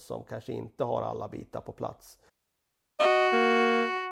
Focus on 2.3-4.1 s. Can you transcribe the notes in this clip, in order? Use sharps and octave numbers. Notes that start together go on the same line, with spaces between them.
F#4 D#5
A#3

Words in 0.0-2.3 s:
som kanske inte har alla bitar på plats.